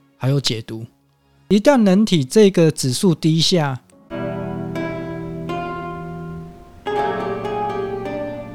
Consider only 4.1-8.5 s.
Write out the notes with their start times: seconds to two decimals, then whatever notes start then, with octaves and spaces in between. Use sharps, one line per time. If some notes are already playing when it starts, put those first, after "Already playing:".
Already playing: E2 B2 G3 E4
4.75 E4
5.49 F4
6.87 G#4
6.96 A#2 F#3 A3 G4
7.20 G4
7.45 G#4
7.70 G4
8.05 D4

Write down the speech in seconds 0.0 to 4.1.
还有解毒。一旦人体这个指数低下，